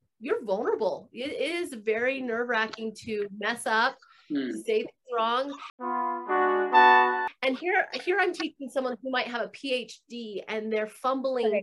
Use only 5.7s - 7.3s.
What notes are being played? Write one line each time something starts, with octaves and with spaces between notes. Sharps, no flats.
B3 F4
G#3 D4 F#4
B3 F#4 A5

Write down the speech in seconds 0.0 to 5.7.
you're vulnerable. it is very nerve wracking to mess up, mm. say things wrong.